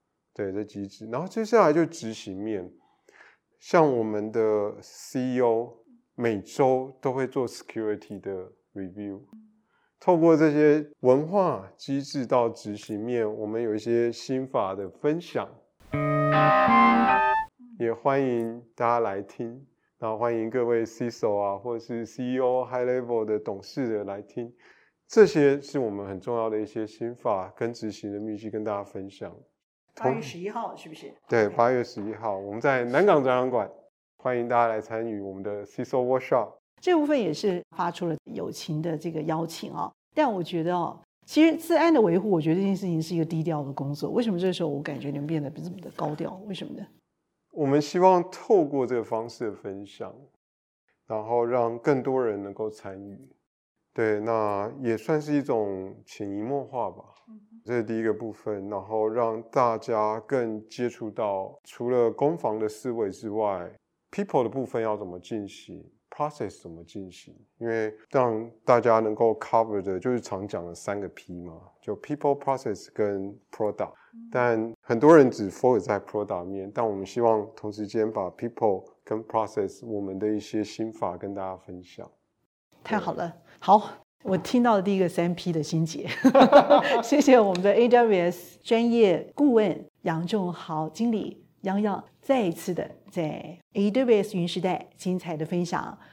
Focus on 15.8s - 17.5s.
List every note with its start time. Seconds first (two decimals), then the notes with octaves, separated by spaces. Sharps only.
15.94 D3 D#5
16.33 G3 C4
16.68 A#3 C6
17.08 G4 D#5 G5 A5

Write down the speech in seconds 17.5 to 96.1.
也欢迎大家来听。然后欢迎各位 CISO 啊，或者是 CEO high level 的董事的来听。这些是我们很重要的一些心法跟执行的秘籍，跟大家分享。八月十一号是不是？对，八月十一号，我们在南港展览馆，欢迎大家来参与我们的 CISO Workshop。这部分也是发出了友情的这个邀请啊。但我觉得哦，其实治安的维护，我觉得这件事情是一个低调的工作。为什么这个时候我感觉你们变得不这么的高调？为什么呢？我们希望透过这个方式的分享，然后让更多人能够参与。对，那也算是一种潜移默化吧。这是第一个部分，然后让大家更接触到，除了攻防的思维之外，people 的部分要怎么进行，process 怎么进行？因为让大家能够 cover 的，就是常讲的三个 P 嘛，就 people、process 跟 product。但很多人只 focus 在 product 面，但我们希望同时间把 people 跟 process 我们的一些心法跟大家分享。太好了，好，我听到的第一个三 P 的心结，谢谢我们的 AWS 专业顾问杨仲豪经理杨洋再一次的在 AWS 云时代精彩的分享，